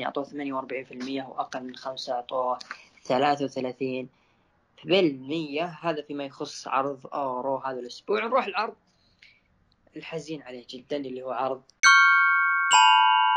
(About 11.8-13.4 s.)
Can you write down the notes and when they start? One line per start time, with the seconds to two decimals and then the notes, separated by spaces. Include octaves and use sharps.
11.83 C#6 F6 G6 C#7
12.71 A5 B5 F7 F#7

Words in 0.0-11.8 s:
أعطوه ثمانية وأربعين بالمية وأقل من خمسة أعطوه ثلاثة وثلاثين بالمية. هذا فيما يخص عرض رو هذا الأسبوع. نروح العرض الحزين عليه جدا اللي هو عرض